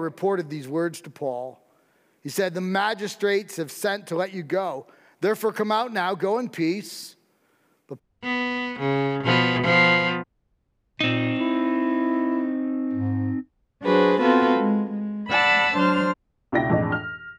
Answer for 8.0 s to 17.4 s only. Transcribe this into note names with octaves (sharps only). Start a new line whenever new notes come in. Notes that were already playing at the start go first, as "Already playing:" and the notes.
B3
C#3
B2 F3 B3
F3 B3
A#2 C4 D#4
E4
G#2
F#3 D4 F#4 G#4 B4 C5
B3 C4 F4 F#4 A4 B4
G#3
G#3
D5 F#5 A5 B5 E6
F#3 D4 C5 C6 F6
C#2 B2 D4 E4 G5 A#6
F2 A2 E3 G#3 D4 D#4
F6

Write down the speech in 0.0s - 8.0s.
reported these words to Paul. He said, The magistrates have sent to let you go. Therefore, come out now, go in peace. But